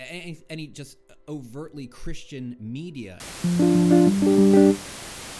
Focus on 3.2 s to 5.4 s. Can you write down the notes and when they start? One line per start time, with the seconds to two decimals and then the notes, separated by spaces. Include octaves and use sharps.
3.44 F3
3.59 D4 F4
3.75 F3
3.91 D4 F4
4.07 G3
4.22 D4 G4
4.38 G3
4.54 D4 G4